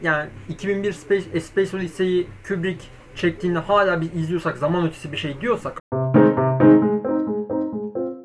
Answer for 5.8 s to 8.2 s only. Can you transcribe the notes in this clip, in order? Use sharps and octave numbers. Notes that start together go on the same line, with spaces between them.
C3
D#3 G#3 C4 D#4
C3
D#3 G#3 C4 D#4
G#3
C4 D#4
G#3
C4 D#4
G#3
C4 F4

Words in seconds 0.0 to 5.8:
yani 2001 Space, A Space Odyssey'i Kubrick çektiğinde hala biz izliyorsak zaman ötesi bir şey diyorsak